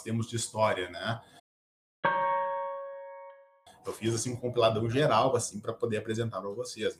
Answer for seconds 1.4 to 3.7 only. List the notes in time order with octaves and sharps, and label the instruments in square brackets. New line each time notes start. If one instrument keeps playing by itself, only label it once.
[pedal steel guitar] C#5 A#5 G6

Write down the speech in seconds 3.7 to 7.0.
Eu fiz assim um compiladão geral assim para poder apresentar para vocês.